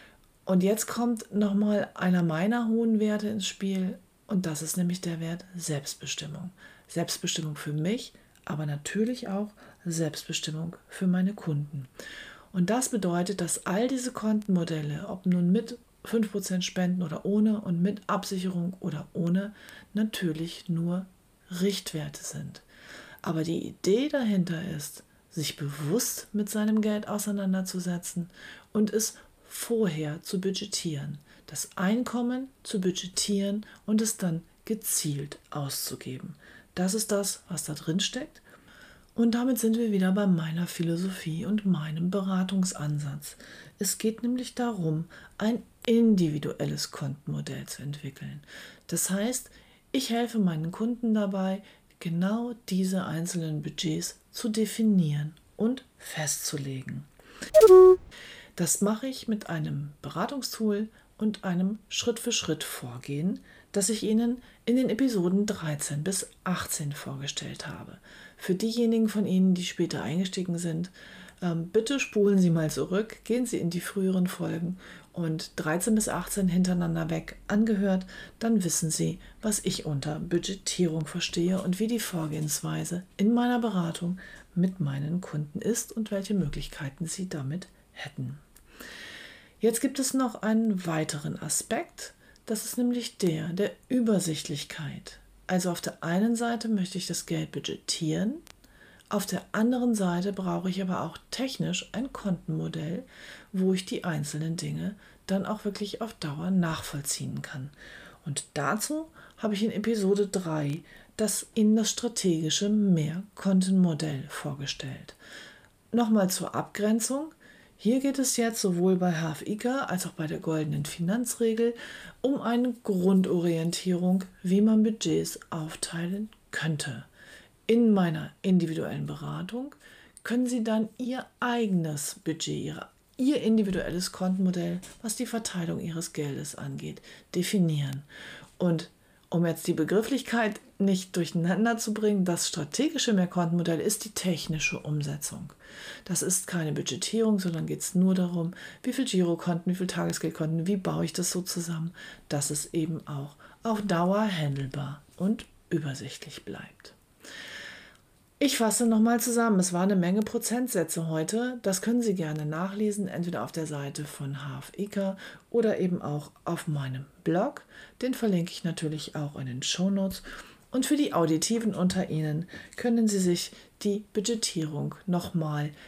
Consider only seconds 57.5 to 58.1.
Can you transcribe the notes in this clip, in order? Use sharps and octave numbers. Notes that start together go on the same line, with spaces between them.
D#5
A4
F#4